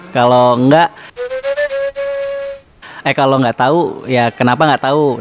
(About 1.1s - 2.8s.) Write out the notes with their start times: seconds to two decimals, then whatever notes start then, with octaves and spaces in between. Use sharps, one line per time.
1.17 B4
1.29 C5
1.43 C#5
1.56 D5
1.70 C#5
1.96 C#5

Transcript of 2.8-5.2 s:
eh kalau nggak tahu, ya kenapa nggak tahu?